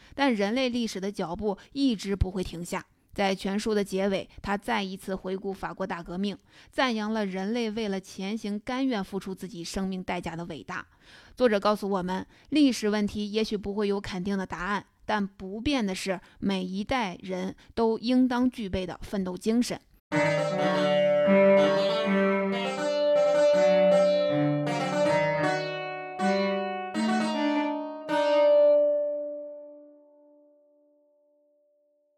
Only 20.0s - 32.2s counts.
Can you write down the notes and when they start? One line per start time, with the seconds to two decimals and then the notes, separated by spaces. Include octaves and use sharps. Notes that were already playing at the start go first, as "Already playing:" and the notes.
20.12 D#3 D4
20.24 D#4
20.38 C4
20.49 F#3
20.58 D3
20.62 D#3
20.75 D3
21.26 G3
21.57 D3
21.64 D#3
21.76 G3
21.89 A3
22.02 G3
22.52 A#3
22.65 C4
22.78 D4
23.16 C4
23.26 C4
23.34 D4
23.53 F#3 D4
23.91 C4
24.29 D3
24.67 F#3 A#3
24.80 C4
24.92 D4
25.05 D#3 D#4
25.43 F#4
26.19 G3 F#4
26.94 A3 D#4
27.08 F#4
27.20 D#4
27.33 D4
28.08 D4 D#4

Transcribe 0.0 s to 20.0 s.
但人类历史的脚步一直不会停下。在全书的结尾，他再一次回顾法国大革命，赞扬了人类为了前行甘愿付出自己生命代价的伟大。作者告诉我们，历史问题也许不会有肯定的答案，但不变的是每一代人都应当具备的奋斗精神。